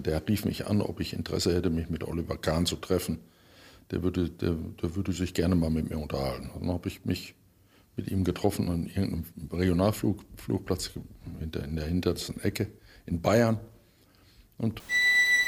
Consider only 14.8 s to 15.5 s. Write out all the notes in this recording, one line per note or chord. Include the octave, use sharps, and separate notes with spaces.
B6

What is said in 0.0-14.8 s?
der rief mich an, ob ich Interesse hätte, mich mit Oliver Kahn zu treffen. Der würde, der, der würde sich gerne mal mit mir unterhalten. Dann habe ich mich mit ihm getroffen an irgendeinem Regionalflugplatz in der hintersten Ecke in Bayern. Und